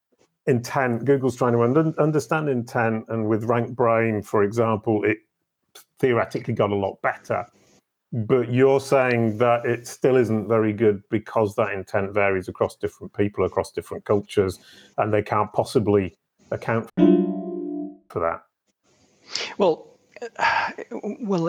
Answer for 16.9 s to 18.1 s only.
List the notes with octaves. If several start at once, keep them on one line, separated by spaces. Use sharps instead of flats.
F#3 G3 D4 E4 F4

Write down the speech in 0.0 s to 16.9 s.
intent. Google's trying to un- understand intent, and with RankBrain, for example, it theoretically got a lot better. But you're saying that it still isn't very good because that intent varies across different people, across different cultures, and they can't possibly account